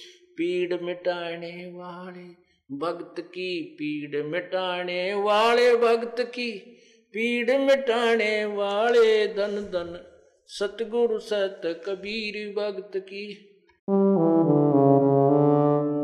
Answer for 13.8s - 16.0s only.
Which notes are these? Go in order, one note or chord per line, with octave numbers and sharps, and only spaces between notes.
G3
E3
D3
C#3
C#3
D3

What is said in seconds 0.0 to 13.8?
पीड़ मिटाने वाले, भक्त की पीड़ मिटाने वाले, भक्त की पीड़ मिटाने वाले, धन धन सतगुरु सत कबीर भक्त की,